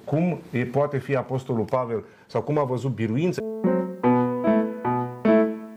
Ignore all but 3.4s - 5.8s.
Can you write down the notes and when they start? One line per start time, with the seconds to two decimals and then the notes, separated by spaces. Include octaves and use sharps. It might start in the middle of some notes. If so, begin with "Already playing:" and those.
Already playing: A3
3.64 F#3 C4
4.03 B2 B3
4.44 A3 E4
4.85 B2
5.25 A3 E4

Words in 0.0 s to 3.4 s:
Cum e, poate fi Apostolul Pavel sau cum a văzut biruință?